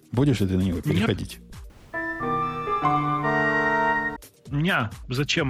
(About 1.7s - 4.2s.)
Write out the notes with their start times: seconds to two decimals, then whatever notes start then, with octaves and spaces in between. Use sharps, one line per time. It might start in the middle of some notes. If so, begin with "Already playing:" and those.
1.94 E4 A6
2.20 B2 D#3 D6
2.41 E6
2.67 G#4
2.82 D3 F#5 C6
3.23 A3 A#4 A#5 A#6